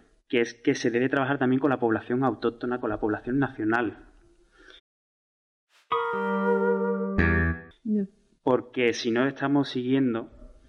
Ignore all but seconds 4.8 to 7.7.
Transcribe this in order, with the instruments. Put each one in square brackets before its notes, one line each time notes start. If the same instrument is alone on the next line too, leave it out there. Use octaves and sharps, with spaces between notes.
[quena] A#4 [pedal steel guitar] B5 C#6 D#6
[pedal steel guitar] G3 G4
[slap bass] E2